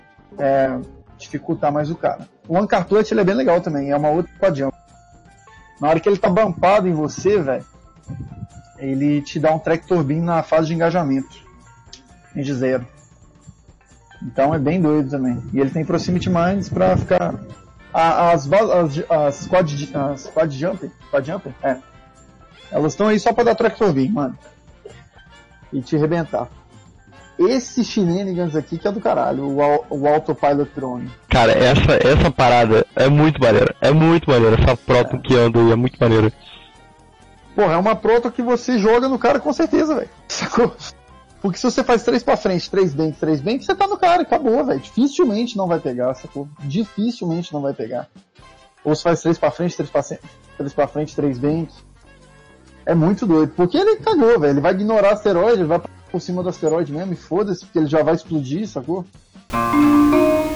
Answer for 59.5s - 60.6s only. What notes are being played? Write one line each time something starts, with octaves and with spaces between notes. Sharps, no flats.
A#2
D4
A#2
D4
D#4 F4